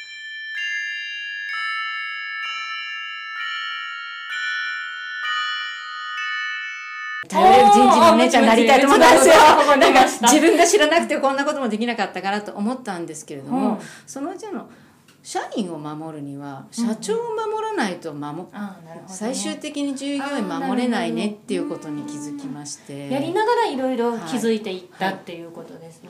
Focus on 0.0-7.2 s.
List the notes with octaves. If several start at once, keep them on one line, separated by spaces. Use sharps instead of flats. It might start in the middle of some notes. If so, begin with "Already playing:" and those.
Already playing: A6 D7 G7
G#6 C7 F7
E6 A6 C#7
E6 A6 D7 F7
F6 A#6 D7 F#7
F#6 A6 D7 G7
D#6 F#6 A#6 D7 F#7
A6 C#7 E7